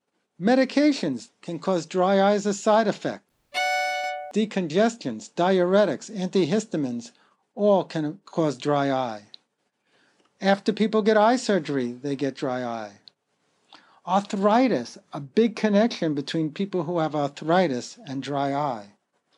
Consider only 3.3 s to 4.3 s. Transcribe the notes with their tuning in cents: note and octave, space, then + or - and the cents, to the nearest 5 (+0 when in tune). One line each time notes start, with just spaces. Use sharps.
D5 +0 F#5 +0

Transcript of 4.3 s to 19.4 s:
Decongestions, diuretics, antihistamines, all can cause dry eye. After people get eye surgery, they get dry eye. Arthritis, a big connection between people who have arthritis and dry eye.